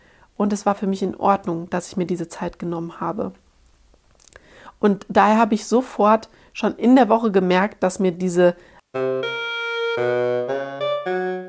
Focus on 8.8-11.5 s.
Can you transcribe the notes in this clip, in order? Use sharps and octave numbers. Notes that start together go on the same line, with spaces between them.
C3
A#4
B2
C#3
D5
F#3